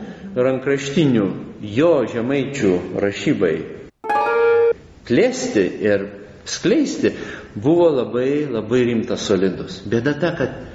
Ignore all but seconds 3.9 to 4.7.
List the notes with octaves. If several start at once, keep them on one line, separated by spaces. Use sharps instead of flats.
A4
G#5
D5
A#5
A#4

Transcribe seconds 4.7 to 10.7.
plėsti ir skleisti buvo labai labai rimtas solidus. Bėda ta, kad